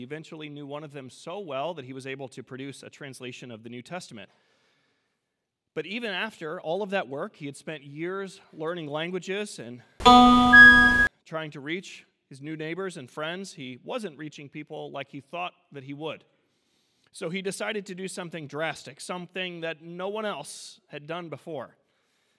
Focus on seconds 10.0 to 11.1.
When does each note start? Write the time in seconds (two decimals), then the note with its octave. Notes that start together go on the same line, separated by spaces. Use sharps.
10.06 B3
10.53 G#6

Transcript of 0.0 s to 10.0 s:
eventually knew one of them so well that he was able to produce a translation of the New Testament. But even after all of that work, he had spent years learning languages and